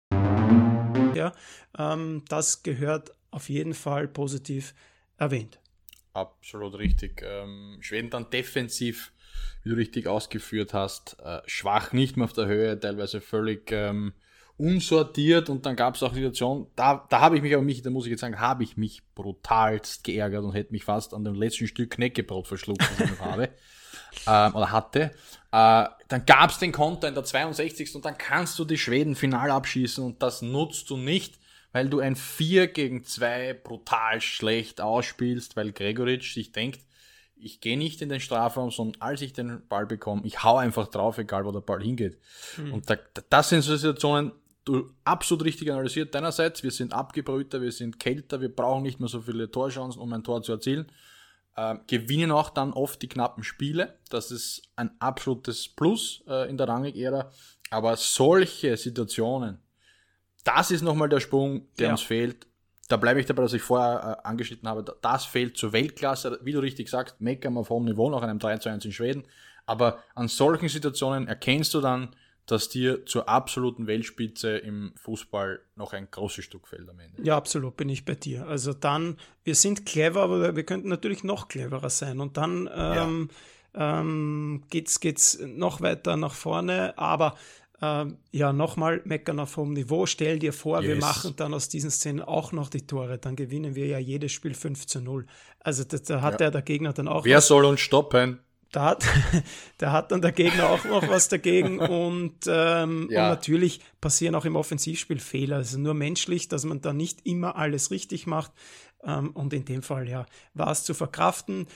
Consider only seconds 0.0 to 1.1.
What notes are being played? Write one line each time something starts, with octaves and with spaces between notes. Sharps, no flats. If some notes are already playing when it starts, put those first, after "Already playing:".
G2
G#2
A2
A#2
C3